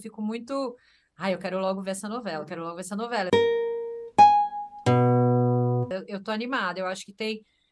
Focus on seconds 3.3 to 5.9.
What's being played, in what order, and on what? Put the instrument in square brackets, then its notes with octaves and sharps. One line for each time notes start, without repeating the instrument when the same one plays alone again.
[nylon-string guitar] A#4
G#5
B2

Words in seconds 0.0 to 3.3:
fico muito. Ai, eu quero logo ver essa novela, quero logo ver essa novela.